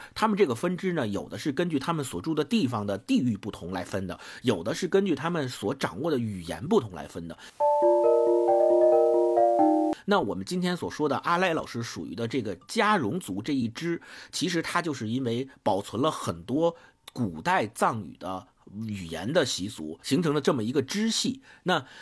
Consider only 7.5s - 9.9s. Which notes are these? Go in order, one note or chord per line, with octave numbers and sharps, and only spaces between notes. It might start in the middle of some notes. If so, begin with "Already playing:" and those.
D5 A5
F4 D5
A#4 D#5
F4
D5 G5
D#5
F4 D#5
D#5
A#4 G5
F4
D5 F5
D#4 G5